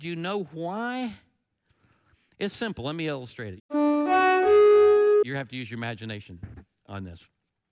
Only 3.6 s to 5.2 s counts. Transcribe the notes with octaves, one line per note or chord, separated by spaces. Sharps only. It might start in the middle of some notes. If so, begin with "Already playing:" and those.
D4
F#4
G#4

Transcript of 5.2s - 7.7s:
You have to use your imagination on this.